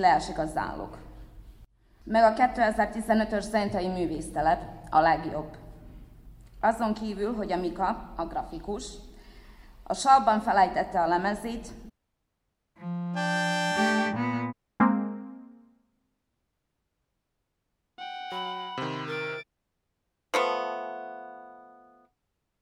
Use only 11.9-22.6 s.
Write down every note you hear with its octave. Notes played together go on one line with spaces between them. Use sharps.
F3
D4 G5
A3 G4
A#2 B3
G#3 A#3 C4
F#5 G5
F#3 B5
C3 D#3 C6
A#4 A6 D7
F3 A3 B3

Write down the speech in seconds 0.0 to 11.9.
leesik a zálog. Meg a 2015-ös Zentai művésztelep a legjobb. Azon kívül, hogy a Mika, a grafikus, a salban felejtette a lemezét,